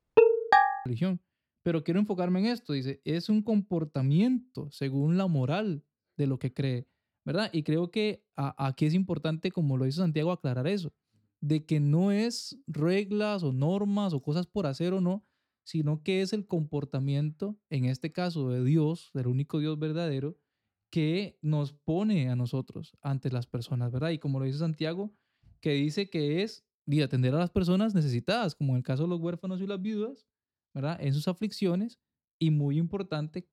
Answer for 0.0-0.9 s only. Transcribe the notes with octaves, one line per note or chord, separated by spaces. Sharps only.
A4 A#4
G5 G#5 D6 G#6 A#6